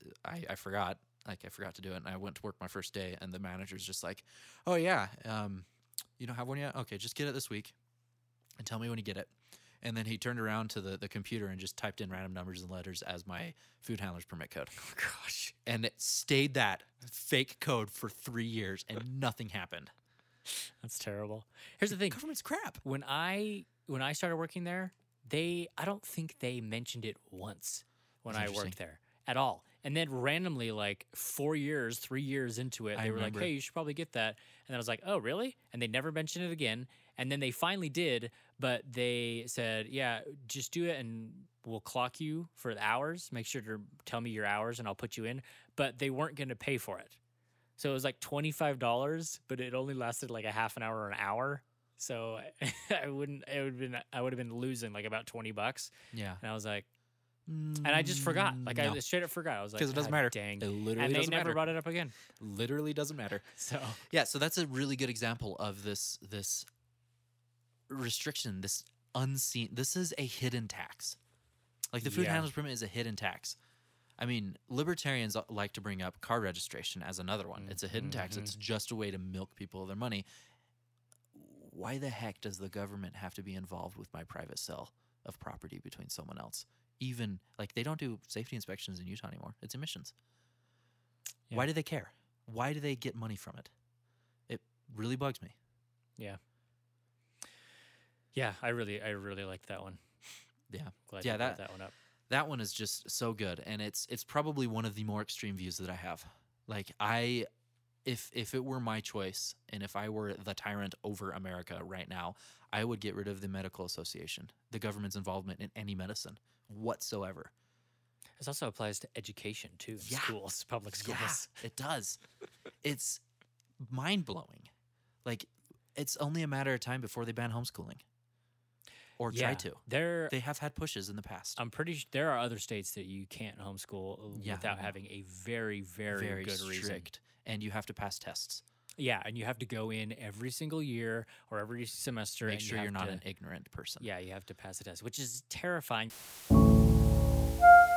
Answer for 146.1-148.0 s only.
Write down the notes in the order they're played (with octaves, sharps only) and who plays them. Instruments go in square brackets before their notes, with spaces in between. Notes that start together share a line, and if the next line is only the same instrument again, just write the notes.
[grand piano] A1 D2 C#6
[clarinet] F5